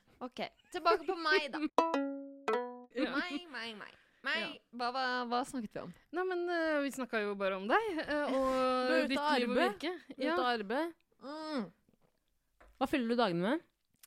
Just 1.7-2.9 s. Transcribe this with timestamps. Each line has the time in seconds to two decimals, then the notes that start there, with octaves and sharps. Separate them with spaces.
1.78 E4
1.94 C#4
2.48 A3
2.53 B3